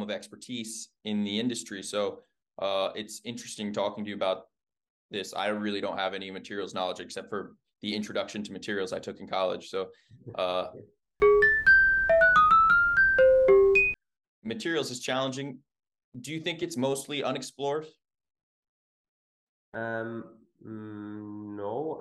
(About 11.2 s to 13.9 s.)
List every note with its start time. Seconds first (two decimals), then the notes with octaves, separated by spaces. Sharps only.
11.22 G#4
11.42 A6
11.67 G6
12.09 E5
12.21 F#6
12.36 D#6
12.51 E6
12.70 F6
12.97 G6
13.18 C5
13.48 G4
13.75 D#7